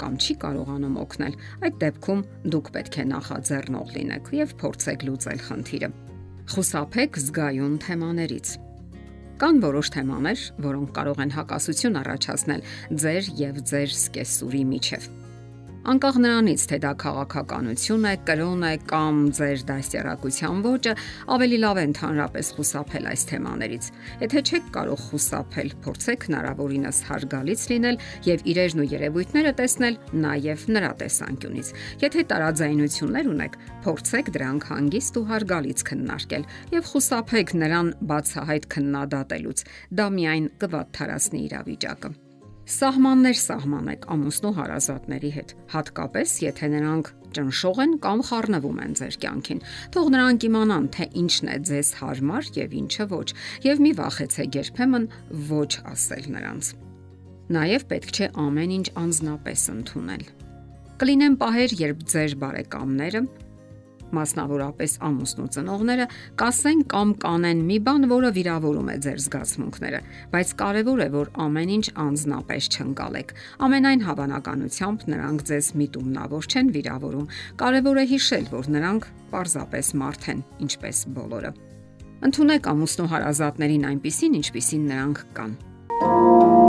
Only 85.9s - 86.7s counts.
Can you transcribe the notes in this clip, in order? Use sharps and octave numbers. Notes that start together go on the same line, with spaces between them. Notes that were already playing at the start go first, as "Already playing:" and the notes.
Already playing: A#4
G#2 F3 A#3 E4
G#2 F3 A#3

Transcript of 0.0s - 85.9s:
կամ չի կարողանում օգնել, այդ դեպքում դուք պետք է նախաձեռնող լինեք եւ փորձեք լուծել խնդիրը։ Խուսափեք զգայուն թեմաներից Կան որոշ թեմաներ, որոնք կարող են հակասություն առաջացնել ձեր եւ ձեր սկեսուրի միջև։ Անկախ նրանից, թե դա քաղաքականություն է, կրոն է կամ ձեր դաստիարակության ոճը, ավելի լավ է ընդհանրապես խուսափել այս թեմաներից։ Եթե չեք կարող խուսափել, փորձեք հնարավորինս հարգալից լինել եւ իրերն ու երևույթները տեսնել նաեւ նրա տեսանկյունից։ Եթե տարաձայնություններ ունեք, փորձեք դրանք հանգիստ ու հարգալից քննարկել եւ խուսափեք նրան բացահայտ քննադատելուց։ Դա միայն կվատթարացնի իրավիճակը։ Սահմաններ սահմանեք ամուսնու հարազատների հետ, հատկապես եթե նրանք ճնշող են կամ խառնվում են ձեր կյանքին։ Թող նրանք իմանան, թե ինչն է ձեզ հարմար եւ ինչը ոչ, եւ մի վախեցեք երբեմն ոչ ասել նրանց։ Նաեւ պետք չէ ամեն ինչ անznապես ընդունել։ Կլինեն պահեր, երբ ձեր բարեկամները մասնավորապես ամուսնու ծնողները կասեն կամ կանեն մի բան, որը վիրավորում է ձեր զգացմունքները, բայց կարևոր է, որ ամեն ինչ անznապես չընկալեք։ Ամենայն հավանականությամբ նրանք ձեզ միտումնավոր չեն վիրավորում։ Կարևոր է հիշել, որ նրանք պարզապես մարդ են, ինչպես բոլորը։ Ընթունեք ամուսնու հարազատներին այնպիսին, ինչպիսին նրանք կան